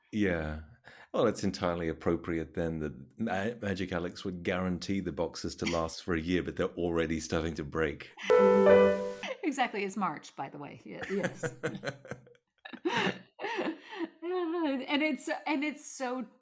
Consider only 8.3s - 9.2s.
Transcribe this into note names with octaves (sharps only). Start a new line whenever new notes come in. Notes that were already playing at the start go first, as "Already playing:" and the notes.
Already playing: A4 B4
G3
G3
D5
B4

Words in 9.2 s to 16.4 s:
Exactly, it's March, by the way. Ye- Yes. and it's and it's so